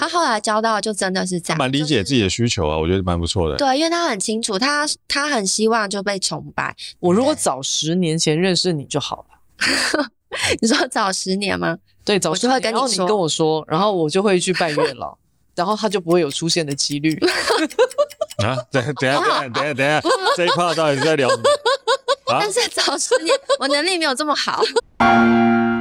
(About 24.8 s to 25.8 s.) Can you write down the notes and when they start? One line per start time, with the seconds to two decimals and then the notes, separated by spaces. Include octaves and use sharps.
25.00 A#2 F5 G5 C#6